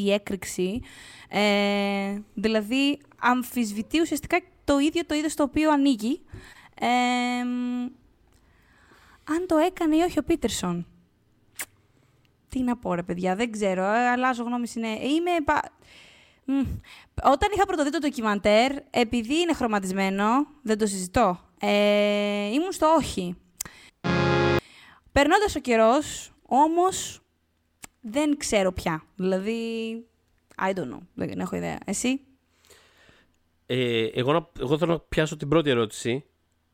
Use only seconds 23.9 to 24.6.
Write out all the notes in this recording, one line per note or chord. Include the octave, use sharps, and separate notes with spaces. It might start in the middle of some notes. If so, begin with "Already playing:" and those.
F2 C#3 F3 G#3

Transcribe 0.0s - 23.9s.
η έκρηξη, ε, δηλαδή αμφισβητεί ουσιαστικά το ίδιο το είδος το οποίο ανοίγει. Ε, μ, αν το έκανε ή όχι ο Πίτερσον. Τι να πω ρε παιδιά, δεν ξέρω, ε, αλλάζω γνώμη συνέχεια. Είμαι... πα- Μμ. Όταν είχα πρωτοδεί το ντοκιμαντέρ, επειδή είναι χρωματισμένο, δεν το συζητώ, ε, ήμουν στο όχι.